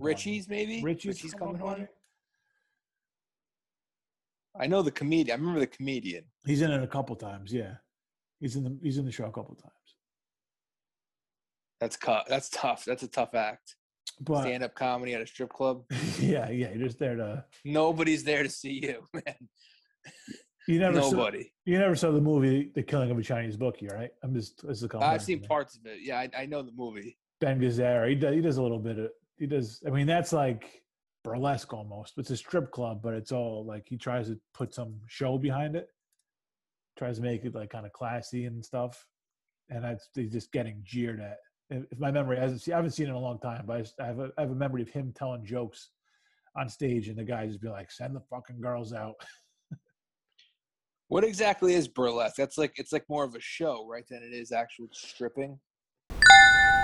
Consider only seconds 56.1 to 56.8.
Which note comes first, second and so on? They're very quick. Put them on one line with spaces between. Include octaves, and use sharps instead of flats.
A6 F#6 G5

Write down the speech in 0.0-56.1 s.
party. Richie's maybe. Richie's, coming home. home. party? I know the comedian. I remember the comedian. He's in it a couple times. Yeah, he's in the he's in the show a couple times. That's cut. That's tough. That's a tough act. Stand up comedy at a strip club. yeah, yeah, you're just there to. Nobody's there to see you, man. You never saw, Nobody. you never saw the movie The Killing of a Chinese Bookie, right? I'm just this is a I've seen parts of it. Yeah, I, I know the movie. Ben Gazzara. He does he does a little bit of he does. I mean, that's like burlesque almost. It's a strip club, but it's all like he tries to put some show behind it. Tries to make it like kind of classy and stuff, and that's he's just getting jeered at. If my memory hasn't seen, I haven't seen it in a long time, but I, just, I have a I have a memory of him telling jokes on stage, and the guy just be like, "Send the fucking girls out." What exactly is burlesque? That's like it's like more of a show, right? Than it is actual stripping.